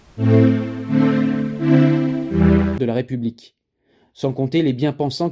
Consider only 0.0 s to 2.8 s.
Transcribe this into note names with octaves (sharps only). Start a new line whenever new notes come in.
A2 A3 C4
D3 A3 C4
D3 C4 E4
E2 E3 G3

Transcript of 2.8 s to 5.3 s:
de la République. Sans compter les bien-pensants